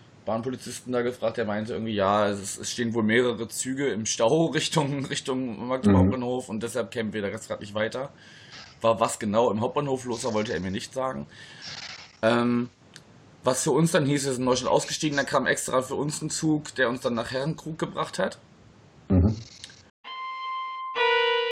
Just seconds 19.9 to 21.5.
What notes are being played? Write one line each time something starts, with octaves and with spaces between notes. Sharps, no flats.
C6
A#4 B4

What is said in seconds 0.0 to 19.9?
Bahnpolizisten da gefragt, der meinte irgendwie, ja, es, es, stehen wohl mehrere Züge im Stau Richtung, Richtung Magdeburg mhm. Hauptbahnhof und deshalb kämen wir da ganz gerade nicht weiter. War was genau im Hauptbahnhof los war, wollte er mir nicht sagen. Ähm, was für uns dann hieß, wir sind in Neustadt ausgestiegen, da kam extra für uns ein Zug, der uns dann nach Herrenkrug gebracht hat. Mhm.